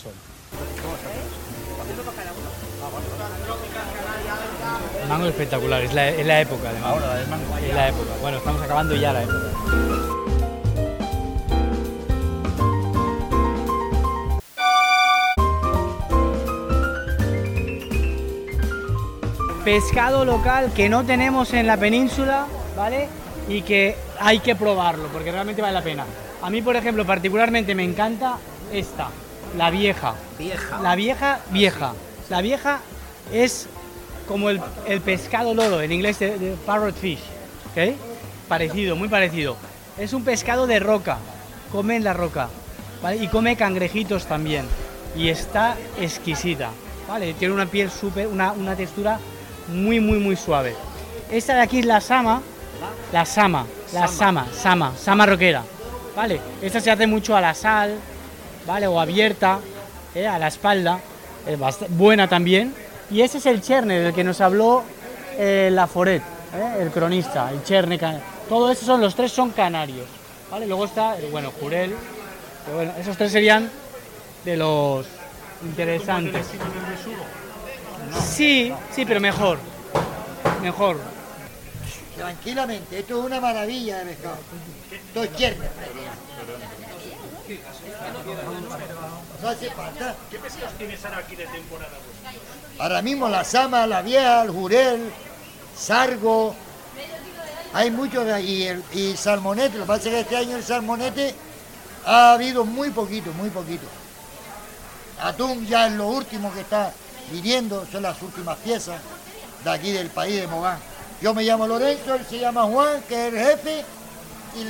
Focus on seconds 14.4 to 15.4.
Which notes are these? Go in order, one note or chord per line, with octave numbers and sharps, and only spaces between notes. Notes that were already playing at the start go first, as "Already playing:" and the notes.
F#5 D6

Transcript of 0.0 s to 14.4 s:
sol. El mango es espectacular, es la, es la época de mango. Es la época. Bueno, estamos acabando ya la época.